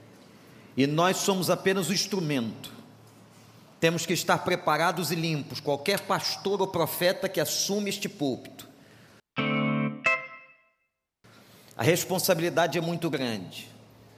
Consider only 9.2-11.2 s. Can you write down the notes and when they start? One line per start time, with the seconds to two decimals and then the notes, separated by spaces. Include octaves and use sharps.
9.38 D3 A3 C4
10.06 C5 E5